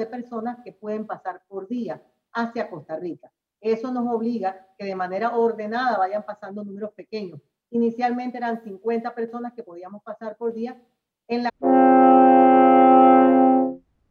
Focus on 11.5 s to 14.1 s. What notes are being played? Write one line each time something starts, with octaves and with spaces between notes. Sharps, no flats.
C#3 F3 C4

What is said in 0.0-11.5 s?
de personas que pueden pasar por día hacia Costa Rica. Eso nos obliga que de manera ordenada vayan pasando números pequeños. Inicialmente eran 50 personas que podíamos pasar por día en la